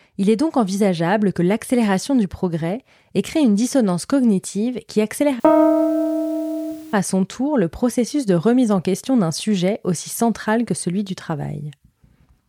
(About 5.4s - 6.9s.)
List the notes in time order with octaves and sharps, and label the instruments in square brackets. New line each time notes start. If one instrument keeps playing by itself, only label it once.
[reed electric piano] D#4 E5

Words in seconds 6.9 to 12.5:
à son tour le processus de remise en question d'un sujet aussi central que celui du travail.